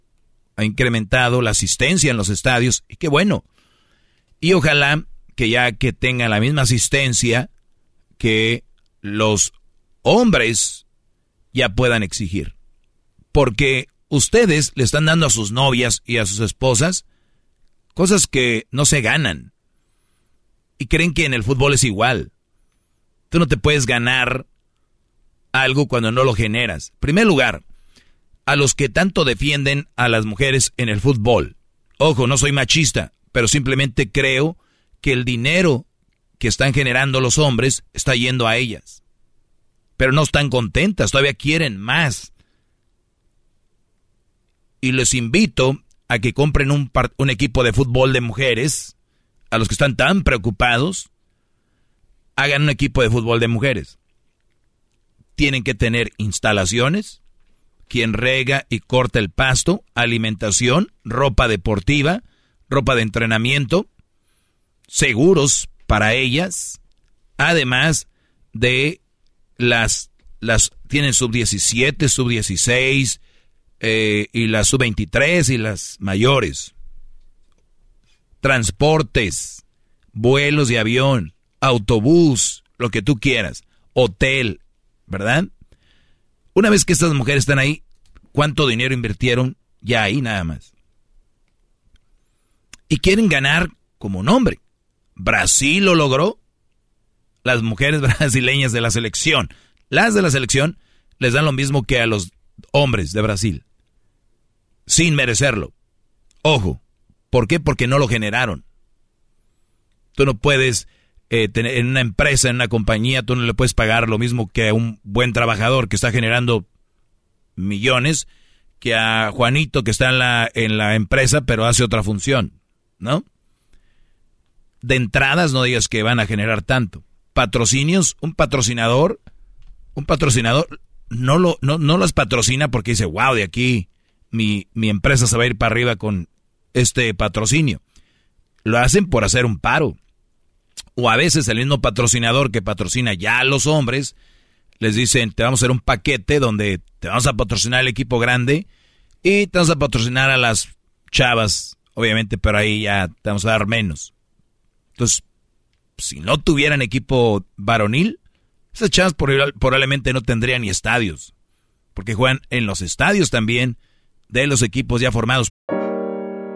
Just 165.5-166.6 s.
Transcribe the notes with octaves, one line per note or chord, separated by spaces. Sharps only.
G3 A#3 D#4 A#4 C#5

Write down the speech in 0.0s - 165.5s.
ha incrementado la asistencia en los estadios, y qué bueno. Y ojalá que ya que tengan la misma asistencia que los hombres ya puedan exigir. Porque ustedes le están dando a sus novias y a sus esposas cosas que no se ganan. Y creen que en el fútbol es igual. Tú no te puedes ganar algo cuando no lo generas. En primer lugar, a los que tanto defienden a las mujeres en el fútbol. Ojo, no soy machista, pero simplemente creo que el dinero que están generando los hombres está yendo a ellas. Pero no están contentas, todavía quieren más. Y les invito a que compren un, un equipo de fútbol de mujeres, a los que están tan preocupados, hagan un equipo de fútbol de mujeres. Tienen que tener instalaciones, quien rega y corta el pasto, alimentación, ropa deportiva, ropa de entrenamiento, seguros para ellas, además de las, las tienen sub 17, sub 16 eh, y las sub 23 y las mayores. Transportes, vuelos de avión, autobús, lo que tú quieras, hotel, ¿verdad? Una vez que estas mujeres están ahí, ¿cuánto dinero invirtieron? Ya ahí nada más y quieren ganar como un hombre. Brasil lo logró. Las mujeres brasileñas de la selección, las de la selección, les dan lo mismo que a los hombres de Brasil. Sin merecerlo. Ojo. ¿Por qué? Porque no lo generaron. Tú no puedes eh, tener en una empresa, en una compañía, tú no le puedes pagar lo mismo que a un buen trabajador que está generando millones que a Juanito que está en la, en la empresa pero hace otra función, ¿no? De entradas no digas que van a generar tanto. Patrocinios, un patrocinador, un patrocinador no lo, no, no las patrocina porque dice, wow, de aquí mi, mi empresa se va a ir para arriba con este patrocinio. Lo hacen por hacer un paro. O a veces el mismo patrocinador que patrocina ya a los hombres, les dicen, te vamos a hacer un paquete donde te vamos a patrocinar el equipo grande y te vamos a patrocinar a las chavas, obviamente, pero ahí ya te vamos a dar menos. Entonces, si no tuvieran equipo varonil, esas chavas probablemente no tendrían ni estadios. Porque juegan en los estadios también de los equipos ya formados